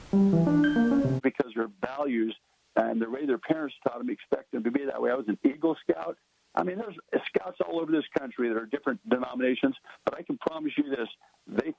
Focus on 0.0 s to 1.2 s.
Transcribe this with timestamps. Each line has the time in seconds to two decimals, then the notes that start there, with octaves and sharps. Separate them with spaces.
0.13 G3
0.33 E3
0.47 D4
0.64 G6
0.76 A#3
0.91 C#4
1.05 C3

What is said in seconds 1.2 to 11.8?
because their values and the way their parents taught them expect them to be that way. I was an Eagle Scout. I mean, there's scouts all over this country that are different denominations, but I can promise you this: they